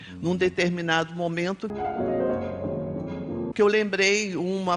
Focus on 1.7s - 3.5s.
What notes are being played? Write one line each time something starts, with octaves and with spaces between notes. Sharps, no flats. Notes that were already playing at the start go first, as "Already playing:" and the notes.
Already playing: C#2 G#4
F#5
F5
C3 F#3 A#3 C#5
D#5
C5
F#1 C#5
F#2 D#3 G#3
F2
C3 F3 A#3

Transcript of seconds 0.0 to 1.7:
Num determinado momento